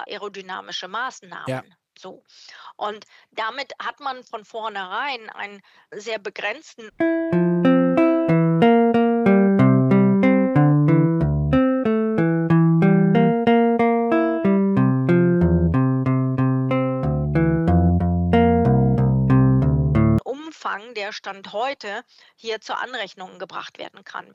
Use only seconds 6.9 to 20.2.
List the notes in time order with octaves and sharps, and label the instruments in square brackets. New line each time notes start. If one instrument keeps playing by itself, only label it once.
[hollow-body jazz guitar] E4
F3
C4
E4
E3
A#3
A#3
G3
C3
G3
C4
D3
E3
D2
C4
A3
E3
E3
G3
A#3
A#3
A#3
E4
G3
C3
F3
E2
C3
C3
C3
C4
D2
E3
F2
F2
A#3
C2
C2
C3
D2
A2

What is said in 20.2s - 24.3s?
Umfang, der Stand heute hier zur Anrechnung gebracht werden kann.